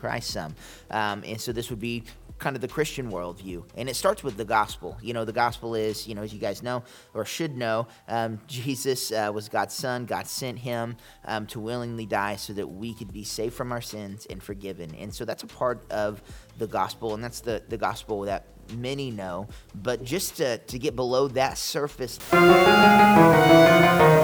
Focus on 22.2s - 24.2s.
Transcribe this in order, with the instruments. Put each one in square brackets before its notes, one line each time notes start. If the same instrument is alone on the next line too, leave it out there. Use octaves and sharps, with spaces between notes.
[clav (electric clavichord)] F3 F4 [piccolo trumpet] F5
[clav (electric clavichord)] F#3 F#4
G#3 G#4
G#3 G#4
G#3 G#4
E3 E4
[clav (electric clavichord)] D#3 D#4 [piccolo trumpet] F#5
[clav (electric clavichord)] E3 E4
F3 F4
F3 F4
D#3 D#4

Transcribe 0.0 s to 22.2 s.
Christ. Some, um, and so this would be kind of the Christian worldview. And it starts with the gospel. You know, the gospel is, you know, as you guys know or should know, um, Jesus uh, was God's son. God sent him um, to willingly die so that we could be saved from our sins and forgiven. And so that's a part of the gospel, and that's the, the gospel that many know. But just to, to get below that surface